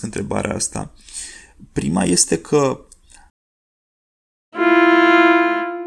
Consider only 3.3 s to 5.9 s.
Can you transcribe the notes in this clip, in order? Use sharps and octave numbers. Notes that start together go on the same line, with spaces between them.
E4 F4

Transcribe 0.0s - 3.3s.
întrebarea asta. Prima este că